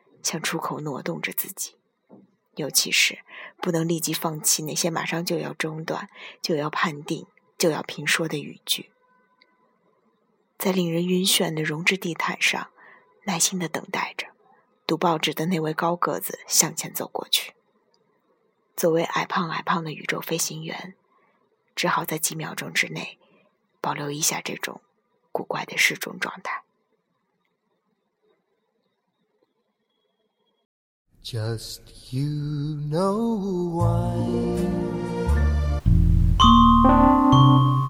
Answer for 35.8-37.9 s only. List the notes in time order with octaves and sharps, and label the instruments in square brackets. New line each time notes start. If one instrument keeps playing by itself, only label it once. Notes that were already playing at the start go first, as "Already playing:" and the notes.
[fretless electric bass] E1 A1
[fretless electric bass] D#1 A#3 [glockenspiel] C6 C#6 D#6
[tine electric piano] C4 D4
[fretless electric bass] C3 [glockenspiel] C#6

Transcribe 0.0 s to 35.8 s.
向出口挪动着自己。尤其是不能立即放弃那些马上就要中断、就要判定、就要评说的语句，在令人晕眩的绒质地毯上，耐心的等待着读报纸的那位高个子向前走过去。作为矮胖矮胖的宇宙飞行员，只好在几秒钟之内保留一下这种古怪的失重状态。Just you know why,